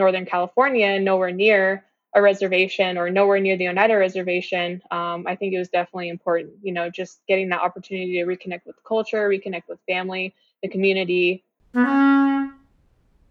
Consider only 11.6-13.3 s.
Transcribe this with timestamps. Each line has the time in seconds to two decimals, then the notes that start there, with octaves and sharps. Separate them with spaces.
11.74 B3
11.85 C#4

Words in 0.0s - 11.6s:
Northern California, nowhere near a reservation or nowhere near the Oneida Reservation, um, I think it was definitely important. You know, just getting that opportunity to reconnect with culture, reconnect with family, the community,